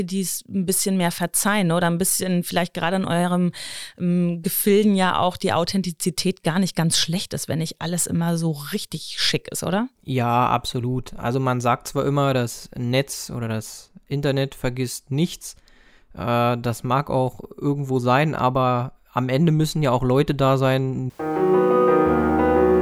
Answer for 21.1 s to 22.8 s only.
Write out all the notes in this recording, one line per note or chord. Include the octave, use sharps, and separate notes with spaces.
D#3
F#3
B3
B3
D#3
D#2
D#3
B3
F#3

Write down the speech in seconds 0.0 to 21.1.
die es ein bisschen mehr verzeihen oder ein bisschen vielleicht gerade in eurem ähm, Gefilden ja auch die Authentizität gar nicht ganz schlecht ist, wenn nicht alles immer so richtig schick ist, oder? Ja, absolut. Also man sagt zwar immer, das Netz oder das Internet vergisst nichts. Äh, das mag auch irgendwo sein, aber am Ende müssen ja auch Leute da sein,